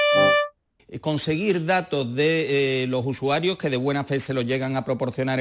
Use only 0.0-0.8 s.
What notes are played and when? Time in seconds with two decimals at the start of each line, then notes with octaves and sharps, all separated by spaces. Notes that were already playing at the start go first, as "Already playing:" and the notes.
Already playing: D5
0.14 G2 D3 G3 C4